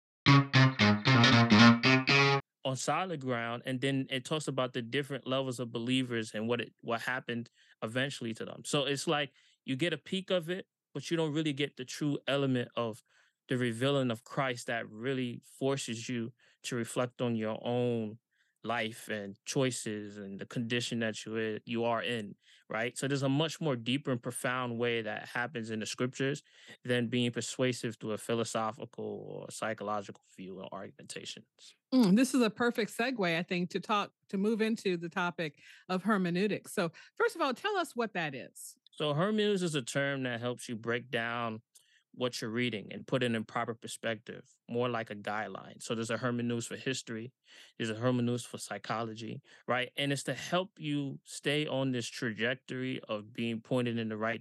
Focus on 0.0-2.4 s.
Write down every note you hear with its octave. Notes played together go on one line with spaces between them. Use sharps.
C#3
C3
G#2
C3
A#2
C3
A#2
G#2
A#2
C3
C#3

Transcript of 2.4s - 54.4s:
on solid ground and then it talks about the different levels of believers and what it what happened eventually to them so it's like you get a peek of it but you don't really get the true element of the revealing of christ that really forces you to reflect on your own life and choices and the condition that you you are in right so there's a much more deeper and profound way that happens in the scriptures than being persuasive through a philosophical or psychological view or argumentations Mm, this is a perfect segue, I think, to talk to move into the topic of hermeneutics. So, first of all, tell us what that is. So hermeneutics is a term that helps you break down what you're reading and put it in proper perspective, more like a guideline. So there's a hermeneutics for history, there's a hermeneutics for psychology, right? And it's to help you stay on this trajectory of being pointed in the right